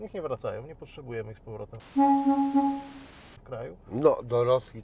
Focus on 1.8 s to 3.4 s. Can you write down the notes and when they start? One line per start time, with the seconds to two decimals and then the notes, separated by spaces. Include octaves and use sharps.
1.96 C#4
2.25 C#4
2.53 C#4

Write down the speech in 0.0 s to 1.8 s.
niech nie wracają, nie potrzebujemy ich z powrotem